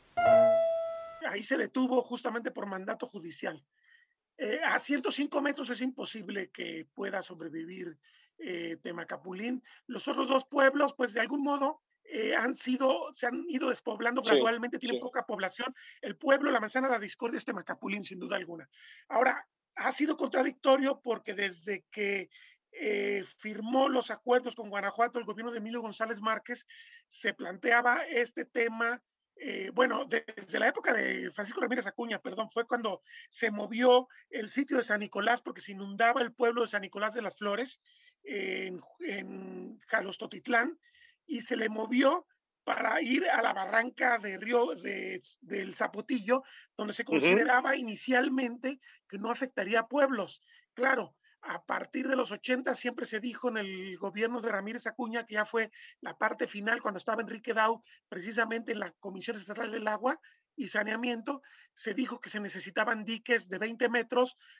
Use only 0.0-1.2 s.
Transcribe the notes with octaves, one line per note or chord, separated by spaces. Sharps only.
F5
A#2 E5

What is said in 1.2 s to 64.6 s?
Ahí se detuvo justamente por mandato judicial. Eh, a 105 metros es imposible que pueda sobrevivir Temacapulín. Los otros dos pueblos, pues de algún modo, han sido, se han ido despoblando gradualmente, tienen poca población. El pueblo, la manzana de la discordia es Temacapulín, sin duda alguna. Ahora, ha sido contradictorio porque desde que eh, firmó los acuerdos con Guanajuato, el gobierno de Emilio González Márquez, se planteaba este tema, eh, bueno, desde la época de Francisco Ramírez Acuña, perdón, fue cuando se movió el sitio de San Nicolás porque se inundaba el pueblo de San Nicolás de las Flores en, en Jalostotitlán y se le movió para ir a la barranca de Río de, del Zapotillo, donde se consideraba inicialmente que no afectaría a pueblos. Claro, a partir de los 80 siempre se dijo en el gobierno de Ramírez Acuña, que ya fue la parte final cuando estaba Enrique Dau, precisamente en la Comisión Estatal del Agua y Saneamiento, se dijo que se necesitaban diques de 20 metros